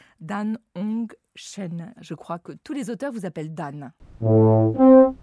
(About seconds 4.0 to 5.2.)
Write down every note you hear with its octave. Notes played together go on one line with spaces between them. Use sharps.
A2
C4